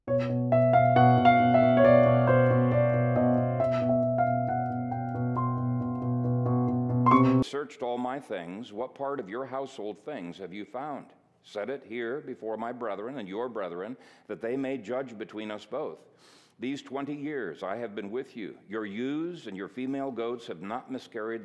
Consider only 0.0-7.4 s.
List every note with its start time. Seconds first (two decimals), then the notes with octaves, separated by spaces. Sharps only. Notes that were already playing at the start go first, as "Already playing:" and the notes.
0.07 B2 C#5
0.29 B2
0.52 B2 E5
0.73 B2 F5
0.96 B2 F#5
1.17 B2
1.25 F5
1.40 B2
1.54 E5
1.62 B2
1.77 C#5
1.84 B2 D5
2.06 B2
2.27 B2 C5
2.51 B2
2.72 B2 D5
2.94 B2
3.16 B2 D#5
3.37 B2
3.60 B2 E5
3.81 B2
3.89 E5
4.03 B2
4.18 F5
4.26 B2
4.48 B2 F#5
4.70 B2
4.91 B2 G5
5.15 B2
5.35 B2 C6
5.57 B2
5.80 B2
6.02 B2
6.24 B2
6.46 B2
6.68 B2
6.89 B2
7.06 C6
7.11 C3 C#6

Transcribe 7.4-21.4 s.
searched all my things, what part of your household things have you found? Set it here before my brethren and your brethren, that they may judge between us both. These twenty years I have been with you. Your ewes and your female goats have not miscarried